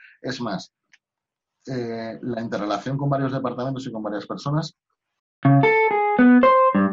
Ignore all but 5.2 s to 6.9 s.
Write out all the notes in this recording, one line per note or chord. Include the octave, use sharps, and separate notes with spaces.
C#3
A4
G#4
B3
C5
G2